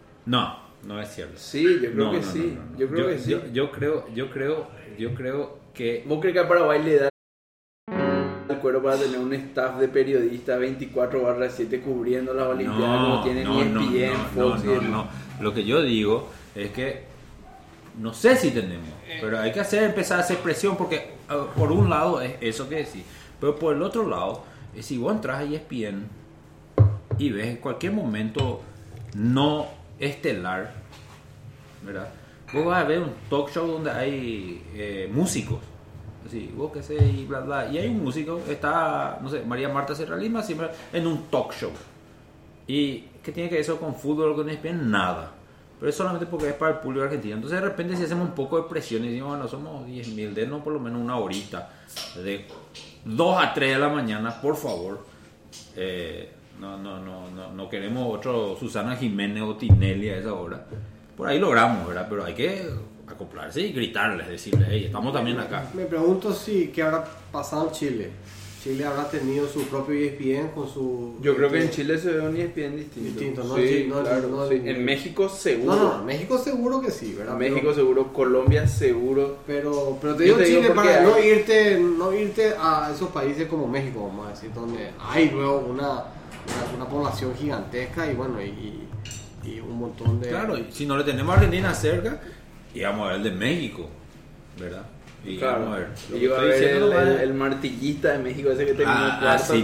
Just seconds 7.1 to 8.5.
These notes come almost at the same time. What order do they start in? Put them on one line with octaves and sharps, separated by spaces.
A3 F#3 G2 C#3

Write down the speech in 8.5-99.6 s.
el cuero para tener un staff de periodistas 24 barra 7 cubriendo las Olimpiadas como tienen no, ESPN, no, Fox y no. Lo que yo digo es que no sé si tenemos, pero hay que hacer empezar a hacer presión porque por un lado es eso que decís, pero por el otro lado, es si vos entras a ESPN y ves en cualquier momento no estelar, ¿verdad? Vos vas a ver un talk show donde hay eh, músicos, así, vos qué sé, y bla, bla, y hay un músico, está, no sé, María Marta Serra Lima, siempre en un talk show. ¿Y qué tiene que ver eso con fútbol con ESPN? Nada. Pero es solamente porque es para el público argentino. Entonces de repente si hacemos un poco de presión y decimos, bueno, somos 10.000, denos por lo menos una horita. De 2 a 3 de la mañana, por favor. Eh, no, no, no, no, no queremos otro Susana Jiménez o Tinelli a esa hora. Por ahí logramos, ¿verdad? Pero hay que acoplarse y gritarles, decirles, hey, estamos también acá. Me pregunto si qué habrá pasado en Chile. Chile habrá tenido su propio ESPN con su. Yo creo que en Chile se ve un ESPN distinto. Distinto, ¿no? Sí, Sí, no, claro, no, sí. no. En México seguro. No, no, en México seguro que sí, ¿verdad? México Pero- seguro, Colombia seguro. Pero, pero te digo te digo Chile porque para hay- no irte, no irte a esos países como México, vamos a decir, donde hay luego una, una, una población gigantesca y bueno, y, y un montón de... Claro, y si no le tenemos a Argentina cerca, y vamos a ver el de México, ¿verdad? Y Claro. vamos a ver. Va a ver el, el- el martillista de México ese que terminó Ah, cuarto así